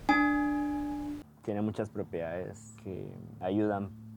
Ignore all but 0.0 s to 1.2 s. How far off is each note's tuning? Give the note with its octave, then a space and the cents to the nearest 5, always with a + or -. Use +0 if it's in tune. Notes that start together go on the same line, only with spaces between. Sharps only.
D4 +0 G#5 +0